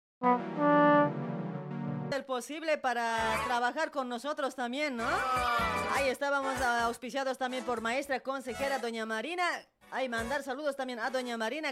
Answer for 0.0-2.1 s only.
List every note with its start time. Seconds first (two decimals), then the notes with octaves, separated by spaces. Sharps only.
0.23 F#3 A#3 B3
0.39 E3 G3
0.56 F#3 A#3 D4
0.73 E3 G3
0.89 D3 F#3
1.05 C#3 E3
1.22 E3 G3
1.38 C#3 E3
1.54 D3 F#3
1.71 F#3 A#3
1.87 B2 D3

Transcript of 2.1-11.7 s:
el posible para trabajar con nosotros también, ¿no? Ahí estábamos auspiciados también por maestra consejera doña Marina. Ay, mandar saludos también a doña Marina.